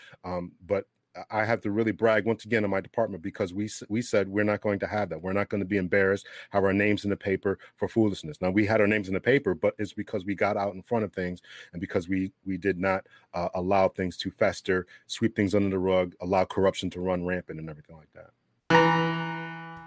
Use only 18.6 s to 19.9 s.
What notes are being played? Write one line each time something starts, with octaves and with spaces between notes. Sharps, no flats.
E3 A#5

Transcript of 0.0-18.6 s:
Um, but I have to really brag once again on my department because we we said we're not going to have that. We're not going to be embarrassed, have our names in the paper for foolishness. Now we had our names in the paper, but it's because we got out in front of things and because we we did not uh, allow things to fester, sweep things under the rug, allow corruption to run rampant, and everything like that.